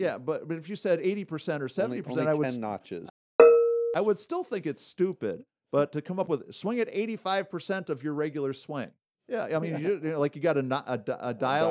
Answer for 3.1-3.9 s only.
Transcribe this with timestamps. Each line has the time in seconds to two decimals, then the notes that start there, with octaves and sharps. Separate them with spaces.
3.40 A#4